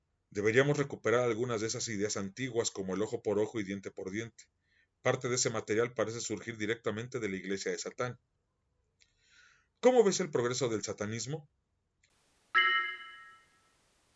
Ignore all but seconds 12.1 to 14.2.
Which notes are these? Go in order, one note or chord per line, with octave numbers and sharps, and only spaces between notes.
E6 G#6 A#6 C7 F#7